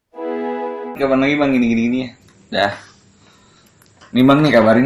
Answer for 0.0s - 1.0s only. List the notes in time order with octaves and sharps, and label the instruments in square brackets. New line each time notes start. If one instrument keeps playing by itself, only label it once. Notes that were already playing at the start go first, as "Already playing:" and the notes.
[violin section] B3 E4 G#4 B4